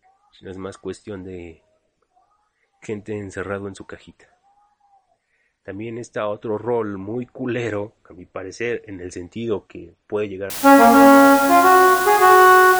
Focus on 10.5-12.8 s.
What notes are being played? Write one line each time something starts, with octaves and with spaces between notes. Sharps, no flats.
C#4
A#3
C#4
F4
F#4
G#4
F#4